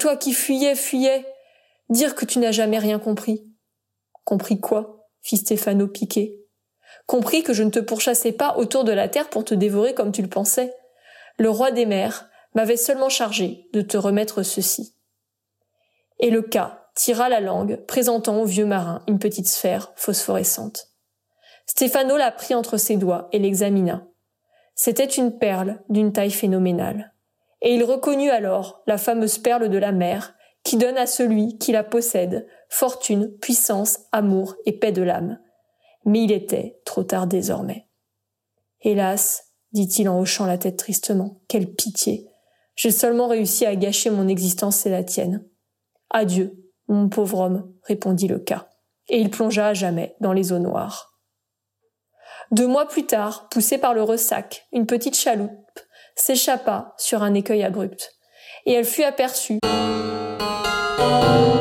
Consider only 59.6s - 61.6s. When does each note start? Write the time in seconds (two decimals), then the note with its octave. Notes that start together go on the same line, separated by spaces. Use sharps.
59.63 G#2 A3
60.40 G#3
60.64 G#4 F5
60.98 D3 B3
61.22 E2 A#2 C4